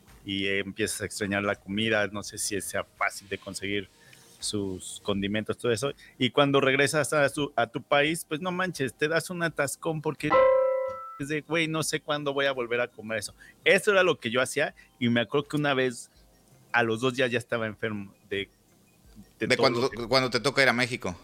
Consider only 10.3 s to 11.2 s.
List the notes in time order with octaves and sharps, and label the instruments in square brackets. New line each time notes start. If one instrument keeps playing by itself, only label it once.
[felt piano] C5 C#5 B5 C6 E6 B6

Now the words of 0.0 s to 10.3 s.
y empiezas a extrañar la comida, no sé si sea fácil de conseguir sus condimentos, todo eso. Y cuando regresas a, a tu país, pues no manches, te das un atascón porque